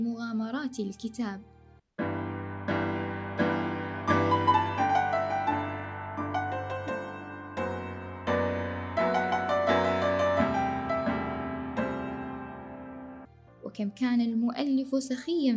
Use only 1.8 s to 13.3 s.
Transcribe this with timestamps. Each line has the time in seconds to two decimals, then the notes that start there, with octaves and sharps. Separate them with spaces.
1.98 G1 G2 E3 G3 B3
2.68 G1 G2 E3 G3 B3
3.38 G1 G2 E3 G3 B3
4.08 G1 G2 E3 G3 B3 D6
4.31 B5
4.47 B5
4.54 A5
4.77 G1 G2 D3 G5
4.89 G5
4.95 F#5
5.13 E5
5.30 G5
5.47 G1 G2 D3 A5
6.17 G1 G2 D3 D6
6.34 F#5
6.52 C5
6.70 C5
6.87 G1 G2 D3 C5
7.57 F#1 F#2 F#3 B3 C5
8.27 F#1 F#2 F#3 B3 D5
8.97 F#1 F#2 F#3 B3 E5
9.14 F#5
9.32 F#5
9.49 D5
9.67 F#1 F#2 F#3 B3 E5
9.85 E5
10.02 D5
10.19 D5
10.37 E1 D2 C3 G3 E5
10.54 G5
10.89 E5
11.06 E1 D2 C3 G3
11.77 E1 D2 C3 G3 C5